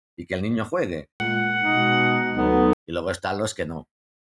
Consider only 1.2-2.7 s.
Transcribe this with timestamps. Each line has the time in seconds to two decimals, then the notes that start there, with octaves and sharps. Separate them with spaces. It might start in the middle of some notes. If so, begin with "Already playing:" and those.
Already playing: A#2 G#3 F#5
1.59 B2 G#3 D#4
2.32 D2 D3 F#3 B3 D#4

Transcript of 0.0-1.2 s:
y que el niño juegue.